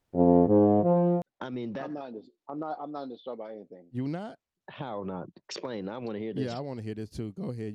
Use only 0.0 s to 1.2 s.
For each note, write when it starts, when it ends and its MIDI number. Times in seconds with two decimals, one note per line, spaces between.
0.15 0.42 41
0.47 0.81 44
0.83 1.17 53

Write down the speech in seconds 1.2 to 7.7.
I mean, that I'm not. I'm not. I'm not in distraught by anything. You not? how not? Explain. I want to hear this. Yeah, I want to hear this too. Go ahead.